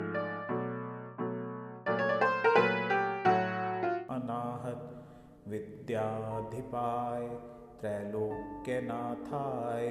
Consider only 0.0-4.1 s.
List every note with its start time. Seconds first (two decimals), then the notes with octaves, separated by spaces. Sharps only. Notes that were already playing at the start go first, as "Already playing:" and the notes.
Already playing: G#2 F3 A3
0.14 D5
0.49 B2 F#3 A3
1.18 B2 F#3 A3
1.86 A#2 F#3 A3 D5
1.99 C#5
2.09 D5
2.21 C5
2.44 A#4
2.55 A#2 F#3 A3 B4
2.90 G4
3.25 A2 F#3 A3 F#4
3.83 F4